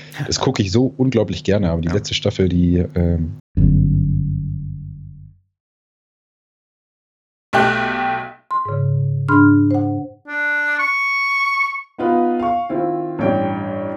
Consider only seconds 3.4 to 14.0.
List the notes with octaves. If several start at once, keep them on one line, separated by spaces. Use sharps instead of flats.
G1 F#2
B1 A3 G4 F#6
C6
G#2 C#3
G#2 D4 B5 C6 F6
C5 F#5
D4
C#6
B3 D#4 F4 B4
F5 C#6
D#3 C4 E4 F4
A1 G2 C#5 G5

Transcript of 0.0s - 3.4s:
Das gucke ich so unglaublich gerne, aber die ja. letzte Staffel, die, äh,